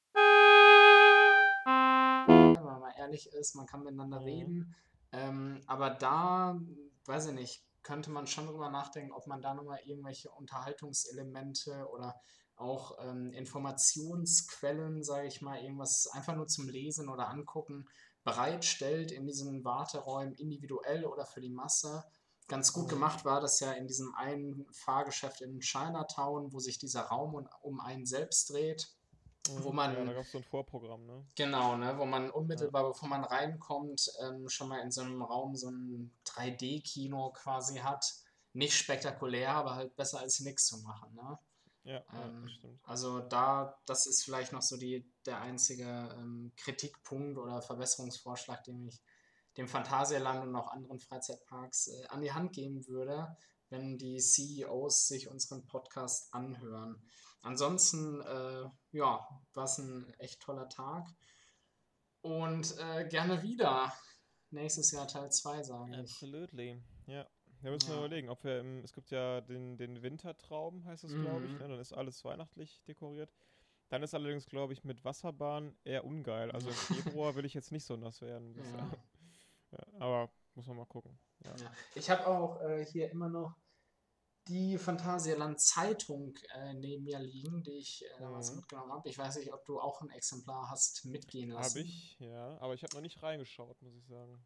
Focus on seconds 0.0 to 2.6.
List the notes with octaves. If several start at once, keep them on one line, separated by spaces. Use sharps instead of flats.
G#4 G5
C4
E2 F4